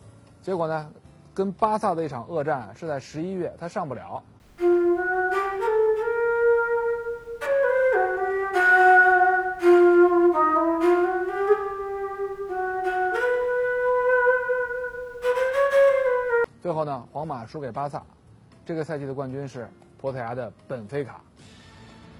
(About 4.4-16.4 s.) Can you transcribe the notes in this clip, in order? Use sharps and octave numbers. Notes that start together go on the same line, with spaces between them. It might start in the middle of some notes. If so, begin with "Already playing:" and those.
F4
F#4
G4
A#4
A4
A4
A#4
D5
C#5
B4
C5
F#4
G4
F#4
F4
D#4
E4
F4
F#4
G4
G#4
G4
F#4
F#4
A#4
B4
B4
C5
C#5
C#5
C5
B4
A#4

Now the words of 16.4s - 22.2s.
最后呢，皇马输给巴萨，这个赛季的冠军是葡萄牙的本菲卡。